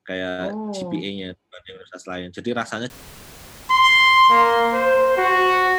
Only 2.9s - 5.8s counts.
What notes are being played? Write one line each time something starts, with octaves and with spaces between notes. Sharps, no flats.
C6
A#3
C5
F#4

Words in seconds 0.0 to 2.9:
kayak oh. GPA-nya dibanding universitas lain jadi rasanya